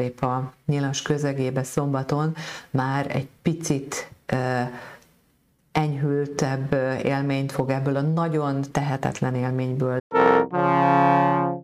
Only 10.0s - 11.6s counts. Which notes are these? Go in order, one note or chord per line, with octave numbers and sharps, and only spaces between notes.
C2 F2 A4 A#4
C#3 F3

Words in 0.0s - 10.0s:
lép a nyilas közegébe szombaton, már egy picit enyhültebb élményt fog ebből a nagyon tehetetlen élményből